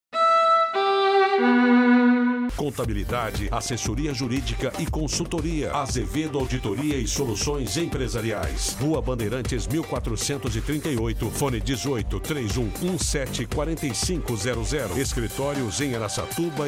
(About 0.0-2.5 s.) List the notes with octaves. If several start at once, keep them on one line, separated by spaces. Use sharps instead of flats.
E5
G4
B3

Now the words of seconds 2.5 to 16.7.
contabilidade, assessoria jurídica e consultoria. Azevedo Auditoria e Soluções Empresariais. Rua Bandeirantes 1438, fone 18 3117 4500. Escritórios em Aracatuba